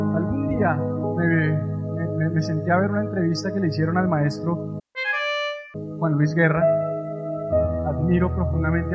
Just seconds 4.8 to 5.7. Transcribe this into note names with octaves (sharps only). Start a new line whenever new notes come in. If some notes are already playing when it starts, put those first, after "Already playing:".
C5
G#5
D5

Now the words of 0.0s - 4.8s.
Algún día me, me sentí a ver una entrevista que le hicieron al maestro